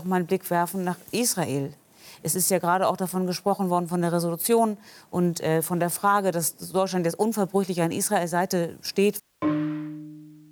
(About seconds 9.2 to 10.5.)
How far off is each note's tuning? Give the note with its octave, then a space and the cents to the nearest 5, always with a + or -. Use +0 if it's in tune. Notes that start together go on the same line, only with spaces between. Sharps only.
D#3 +0 D#4 -40